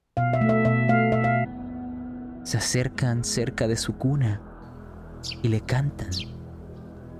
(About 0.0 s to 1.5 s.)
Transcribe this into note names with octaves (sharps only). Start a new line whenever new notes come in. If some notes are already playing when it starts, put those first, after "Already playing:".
B2 F5
E5
A3
E5
B2 E5
A3 F5
B2 E5
F5